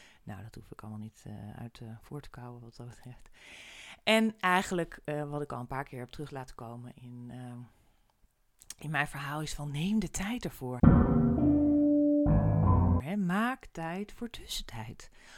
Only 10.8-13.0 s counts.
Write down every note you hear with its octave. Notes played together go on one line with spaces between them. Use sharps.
D#2 C3 A#3 B3
D4
G#1 G#2 E3
F2 G3 B3